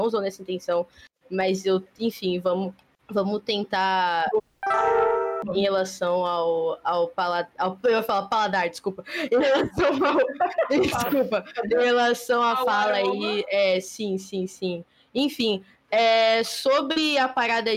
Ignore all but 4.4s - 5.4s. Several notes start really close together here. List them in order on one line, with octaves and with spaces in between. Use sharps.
G5 G4 E5 A4 A#4